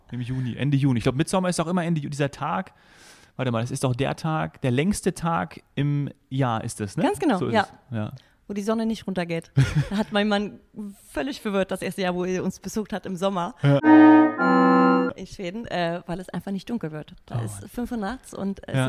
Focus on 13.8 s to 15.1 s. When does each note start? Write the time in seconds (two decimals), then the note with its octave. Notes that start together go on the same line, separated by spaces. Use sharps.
13.83 A2 B3 D#4
14.38 E3 F#3 C4 F4 F6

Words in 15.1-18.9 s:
in Schweden, äh, weil es einfach nicht dunkel wird. Da oh. ist 5 Uhr nachts und es ja.